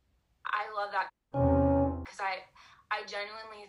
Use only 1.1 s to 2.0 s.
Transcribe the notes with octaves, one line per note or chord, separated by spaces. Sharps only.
E2 C3 C#4